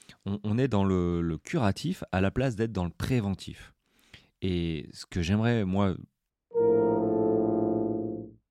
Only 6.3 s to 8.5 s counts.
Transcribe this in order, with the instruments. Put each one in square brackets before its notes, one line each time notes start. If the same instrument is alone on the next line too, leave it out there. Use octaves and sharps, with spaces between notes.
[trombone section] A#1 A2 F3 A#4
A4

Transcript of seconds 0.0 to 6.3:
on, est dans le, curatif à la place d'être dans le préventif. Et ce que j'aimerais moi